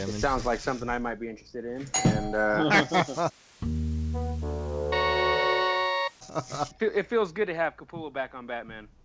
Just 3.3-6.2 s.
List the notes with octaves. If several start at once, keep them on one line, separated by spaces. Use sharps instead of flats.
D#2
B3
D2
F#4 C#5 A#5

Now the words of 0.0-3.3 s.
I It sounds like something I might be interested in, and uh,